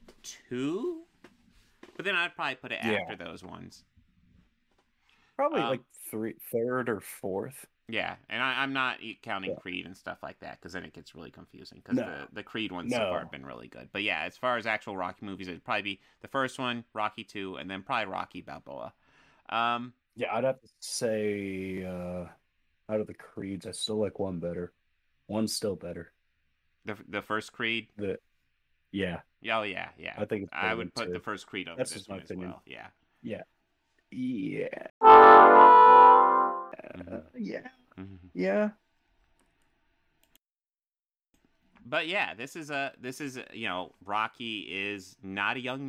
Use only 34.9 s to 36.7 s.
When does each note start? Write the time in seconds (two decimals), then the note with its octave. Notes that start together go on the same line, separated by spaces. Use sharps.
35.03 G#3 B3 D4 F4 G4 A4
35.42 A4 B4
35.82 G3 C4 F4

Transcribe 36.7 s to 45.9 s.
Mm-hmm. yeah, Mhm. yeah. But yeah, this is a this is a, you know Rocky is not a young